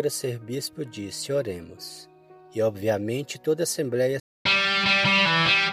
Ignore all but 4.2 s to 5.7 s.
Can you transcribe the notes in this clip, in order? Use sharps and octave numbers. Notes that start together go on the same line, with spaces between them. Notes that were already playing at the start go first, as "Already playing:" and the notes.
G3
G3
G3
E3
G3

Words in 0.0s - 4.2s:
arcebispo disse: Oremos. E obviamente toda a assembleia